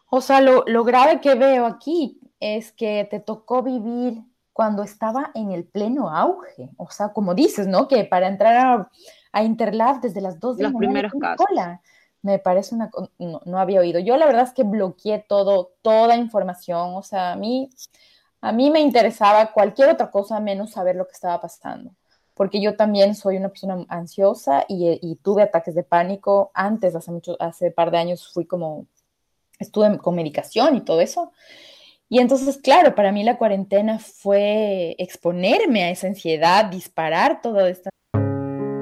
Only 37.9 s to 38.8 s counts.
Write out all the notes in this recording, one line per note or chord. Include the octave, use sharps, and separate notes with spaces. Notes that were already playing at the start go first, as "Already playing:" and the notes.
G#2 C#3
G#3